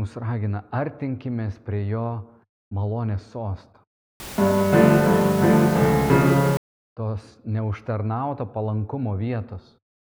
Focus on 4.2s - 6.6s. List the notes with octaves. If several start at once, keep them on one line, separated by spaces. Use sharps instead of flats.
G2
D3 F3 A3
G2
D3 F3 A3
C#2
C#3 F3